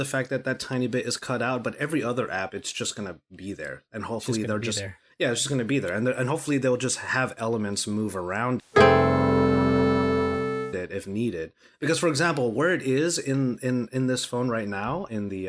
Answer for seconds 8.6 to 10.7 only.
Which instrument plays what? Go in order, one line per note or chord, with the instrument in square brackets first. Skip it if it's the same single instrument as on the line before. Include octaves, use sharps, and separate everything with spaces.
[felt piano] F1 E5 [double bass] C3 G3 [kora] C4 G#4 [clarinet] A4